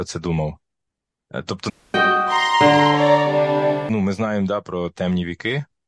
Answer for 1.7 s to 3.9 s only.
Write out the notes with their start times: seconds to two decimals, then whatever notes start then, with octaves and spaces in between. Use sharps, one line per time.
1.94 F#4 D#5 G5
2.30 A#5 C6
2.61 D3
2.95 C#5 D5 A#5
3.27 C3 G3 D4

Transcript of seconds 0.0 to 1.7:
це думав. Е, тобто,